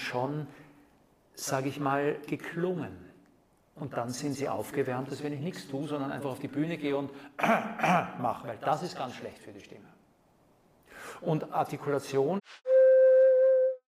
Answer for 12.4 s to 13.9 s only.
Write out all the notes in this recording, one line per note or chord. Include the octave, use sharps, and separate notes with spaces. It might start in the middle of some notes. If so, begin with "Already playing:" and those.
C5